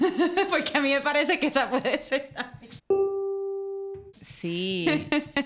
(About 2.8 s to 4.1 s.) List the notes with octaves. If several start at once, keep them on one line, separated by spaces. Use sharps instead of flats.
G4